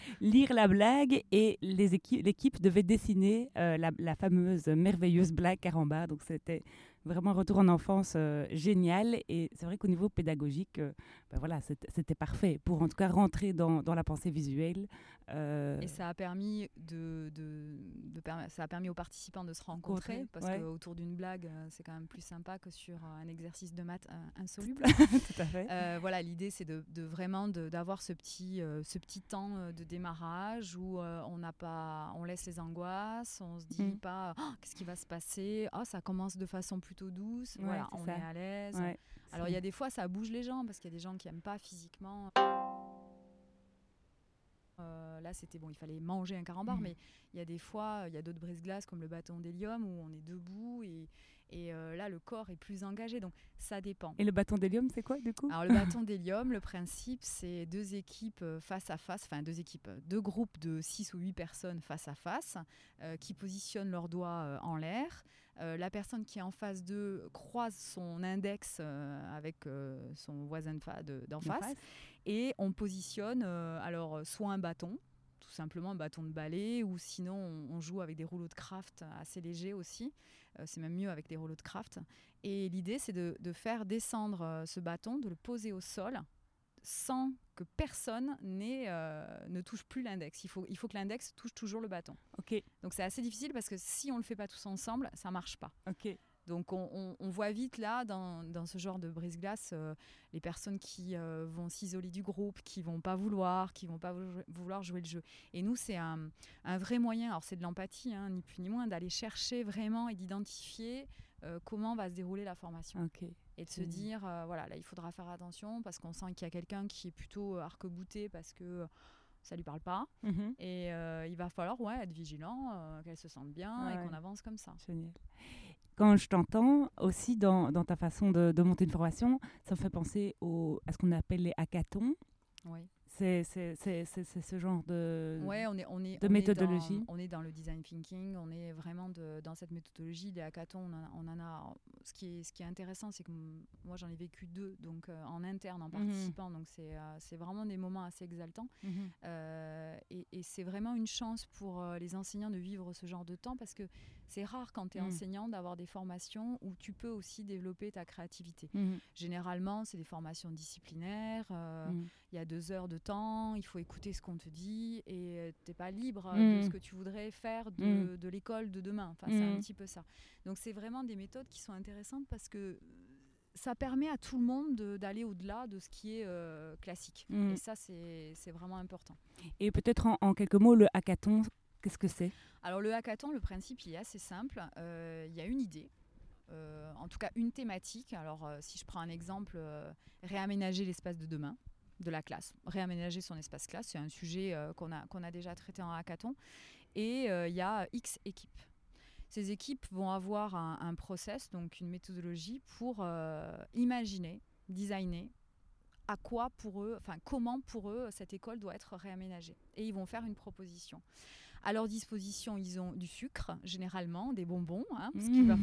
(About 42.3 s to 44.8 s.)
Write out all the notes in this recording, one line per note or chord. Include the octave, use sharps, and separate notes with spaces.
F3 G3 C4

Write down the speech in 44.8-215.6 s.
euh, là c'était bon, il fallait manger un carambar, Mhm. mais il y a des fois il y a d'autres brise-glaces comme le bâton d'hélium où on est debout et, et euh, là le corps est plus engagé. Donc ça dépend. Et le bâton d'hélium, c'est quoi du coup? Alors le bâton d'hélium, le principe c'est deux équipes euh, face à face, enfin deux équipes, euh, deux groupes de 6 ou 8 personnes face à face euh, qui positionnent leurs doigts euh, en l'air. Euh, la personne qui est en face d'eux croise son index euh, avec euh, son voisin de- d'en En face et on positionne euh, alors soit un bâton tout simplement un bâton de balai ou sinon on, joue avec des rouleaux de craft assez légers aussi. Euh, c'est même mieux avec des rouleaux de craft. Et l'idée c'est de, de faire descendre euh, ce bâton de le poser au sol sans que personne euh, ne touche plus l'index. Il faut, il faut que l'index touche toujours le bâton. Ok, donc c'est assez difficile parce que si on le fait pas tous ensemble ça marche pas. Ok. Donc on, on- on voit vite là dans, dans ce genre de brise-glace euh, les personnes qui euh, vont s'isoler du groupe, qui vont pas vouloir, qui vont pas vou- vouloir jouer le jeu. Et nous c'est un, un vrai moyen, alors c'est de l'empathie, hein, ni plus ni moins, d'aller chercher vraiment et d'identifier euh, comment va se dérouler la formation. Et de se dire, voilà, là il faudra faire attention parce qu'on sent qu'il y a quelqu'un qui est plutôt arc-bouté parce que ça lui parle pas. Mhm. Et euh, il va falloir ouais, être vigilant, euh, qu'elle se sente bien et qu'on avance comme ça. Génial. Quand je t'entends aussi dans, ta façon de, monter une formation, ça me fait penser à ce qu'on appelle les hackathons. Oui. C'est ce genre de... Ouais, on est, on est, de on est méthodologie. dans- on est dans le design thinking, on est vraiment de- dans cette méthodologie. Les hackathons, on en a. on en a- ce, qui est, ce qui est intéressant, c'est que moi j'en ai vécu deux, donc euh, en interne, en participant. Donc c'est euh, vraiment des moments assez exaltants. Mhm. Euh, et et c'est vraiment une chance pour euh, les enseignants de vivre ce genre de temps parce que c'est rare quand tu es Mm. enseignant d'avoir des formations où tu peux aussi développer ta créativité. Mhm. Généralement, c'est des formations disciplinaires. Mhm. il y a deux heures de temps, il faut écouter ce qu'on te dit et tu n'es pas libre Mm. de ce que tu voudrais faire de, de l'école de demain. Enfin, c'est un Mm. petit peu ça. Donc, c'est vraiment des méthodes qui sont intéressantes parce que euh, ça permet à tout le monde de- d'aller au-delà de ce qui est euh, classique. Mm. Et ça, c'est vraiment important. Et peut-être en, en quelques mots, le hackathon, qu'est-ce que c'est? Alors, le hackathon, le principe, il est assez simple. Euh, Il y a une idée. euh, en tout cas, une thématique. Alors, euh, si je prends un exemple, euh, réaménager l'espace de demain de la classe. Réaménager son espace classe, c'est un sujet euh, qu'on a, a déjà traité en hackathon. Et euh, il y a X équipes. Ces équipes vont avoir un, un process, donc une méthodologie pour euh, imaginer, designer à quoi pour eux, enfin comment pour eux cette école doit être réaménagée. Et ils vont faire une proposition. À leur disposition, ils ont du sucre, généralement, des bonbons, hein, parce qu'il va Mmh.